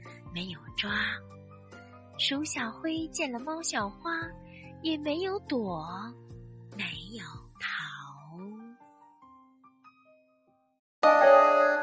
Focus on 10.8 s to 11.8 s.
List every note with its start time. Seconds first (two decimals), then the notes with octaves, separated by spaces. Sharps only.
11.03 D4 D#5 F5 G#5
11.21 G#4 C#5 E5 G5